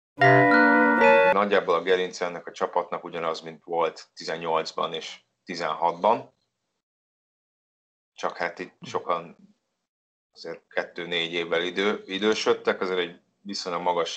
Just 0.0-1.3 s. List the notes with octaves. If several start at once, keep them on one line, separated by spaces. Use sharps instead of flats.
C3 D4 B4 F5 A#6 B6
A#3 F6 F#6
A#4 C#5 A5 B6 D#7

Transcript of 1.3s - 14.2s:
nagyjából a gerince ennek a csapatnak ugyanaz, mint volt 18-ban és 16-ban, csak hát itt sokan azért kettő-négy évvel idő, idősödtek, azért egy viszonylag magas